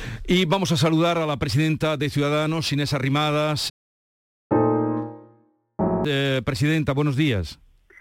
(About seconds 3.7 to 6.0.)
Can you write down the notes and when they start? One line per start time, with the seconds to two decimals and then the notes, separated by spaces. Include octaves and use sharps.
4.51 A#2 A3 D#4 A4 C5
5.79 A#1 A2 F#3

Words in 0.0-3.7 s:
Y vamos a saludar a la presidenta de Ciudadanos, Inés Arrimadas.